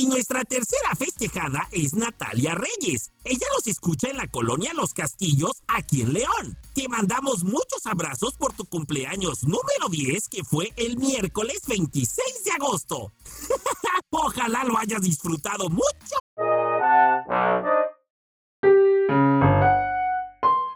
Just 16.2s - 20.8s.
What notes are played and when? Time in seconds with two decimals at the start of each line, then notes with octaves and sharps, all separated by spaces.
16.38 A#2 G#4 D#5
16.79 C3 F#5 A5
17.28 B1
17.63 D4 D#4 C5 D5 D#5
18.63 G4
19.09 C#3
19.41 G1
19.62 F#5
20.43 C6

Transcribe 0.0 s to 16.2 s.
nuestra tercera festejada es Natalia Reyes. Ella nos escucha en la colonia Los Castillos, aquí en León. Te mandamos muchos abrazos por tu cumpleaños número 10, que fue el miércoles 26 de agosto. Ojalá lo hayas disfrutado mucho,